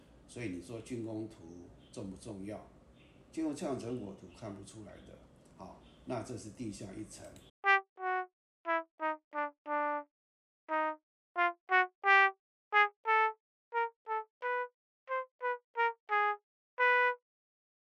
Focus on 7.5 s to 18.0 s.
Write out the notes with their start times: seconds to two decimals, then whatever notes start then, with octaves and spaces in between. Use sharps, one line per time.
7.65 G4
8.00 F#4
8.67 E4
9.01 D#4
9.35 D4
9.68 D4
10.69 D#4
11.37 F4
11.71 F#4
12.05 G4
12.73 G#4
13.07 A4
13.74 A#4
14.08 A4
14.42 B4
15.10 C5
15.42 B4
15.77 A#4
16.11 G#4
16.79 B4